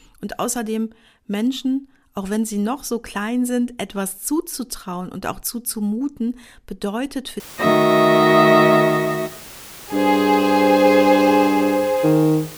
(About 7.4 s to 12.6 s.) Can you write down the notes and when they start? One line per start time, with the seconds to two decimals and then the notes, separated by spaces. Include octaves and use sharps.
7.59 D#3 A3 F#4 D#5 E5 A#6
9.92 G2 G#4 C5
12.03 D#3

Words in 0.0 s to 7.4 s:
Und außerdem Menschen, auch wenn sie noch so klein sind, etwas zuzutrauen und auch zuzumuten, bedeutet für